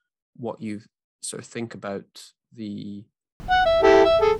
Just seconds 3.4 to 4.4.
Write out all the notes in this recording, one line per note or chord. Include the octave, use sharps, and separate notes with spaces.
F#5
E5
E4 G4 A4
E5
G#4 A4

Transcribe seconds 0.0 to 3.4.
what you sort of think about the